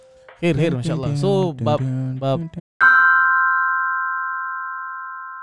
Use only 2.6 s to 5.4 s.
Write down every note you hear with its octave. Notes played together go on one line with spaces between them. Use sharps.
C6 E6 F6 G6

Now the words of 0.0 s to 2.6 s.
Khair, khair masya-Allah. So bab bab